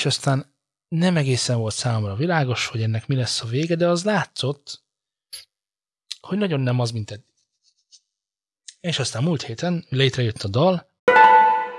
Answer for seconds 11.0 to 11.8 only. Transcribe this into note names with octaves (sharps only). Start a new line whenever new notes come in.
B4
A5
B5